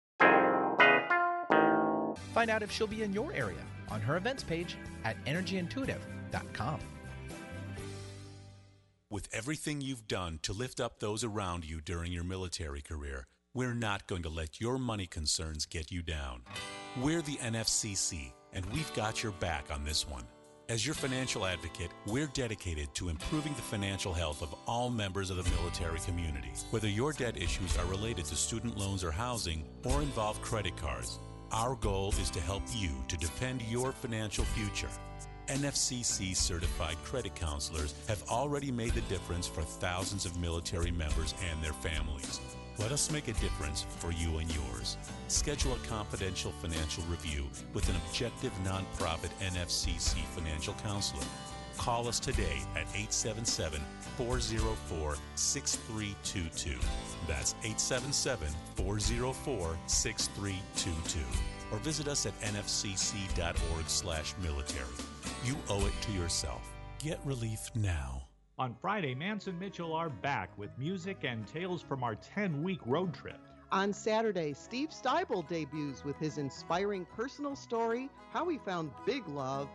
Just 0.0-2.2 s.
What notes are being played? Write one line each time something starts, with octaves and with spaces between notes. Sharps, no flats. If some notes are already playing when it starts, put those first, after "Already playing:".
C2 F2 D#3 C4 G#4 G#5
E2 C#3 B4 D#5 F5
F4
A1 D#3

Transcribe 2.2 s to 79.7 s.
Find out if she'll be in your area on her events page at energyintuitive.com. With everything you've done to lift up those around you during your military career, we're not going to let your money concerns get you down. We're the NFCC, and we've got your back on this one. As your financial advocate, we're dedicated to improving the financial health of all members of the military community. Whether your debt issues are related to student loans or housing or involve credit cards, our goal is to help you to defend your financial future. NFCC certified credit counselors have already made the difference for thousands of military members and their families. Let us make a difference for you and yours. Schedule a confidential financial review with an objective nonprofit NFCC financial counselor. Call us today at 877 404 6322. That's 877 404 6322. Or visit us at nfcc.org slash military. You owe it to yourself. Get relief now. On Friday, Manson Mitchell are back with music and tales from our 10 week road trip. On Saturday, Steve Steibel debuts with his inspiring personal story, how he found big love,